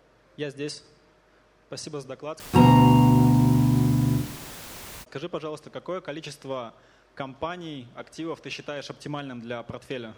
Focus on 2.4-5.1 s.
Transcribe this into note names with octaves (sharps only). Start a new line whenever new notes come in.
D2 B2 A#5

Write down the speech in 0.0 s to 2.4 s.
я здесь. Спасибо за доклад.